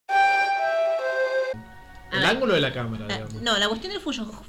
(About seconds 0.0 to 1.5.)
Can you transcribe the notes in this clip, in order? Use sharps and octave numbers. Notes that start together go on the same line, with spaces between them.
G5
E5
C5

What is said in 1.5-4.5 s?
el ver. ángulo de la cámara, digamos. No, la cuestión del fuyo.